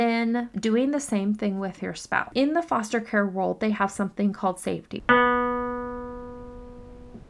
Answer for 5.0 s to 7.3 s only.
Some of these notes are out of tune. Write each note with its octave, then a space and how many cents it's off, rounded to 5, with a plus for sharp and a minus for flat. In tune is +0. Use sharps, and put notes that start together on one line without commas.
B3 -15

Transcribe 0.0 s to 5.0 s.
then doing the same thing with your spouse. In the foster care world, they have something called safety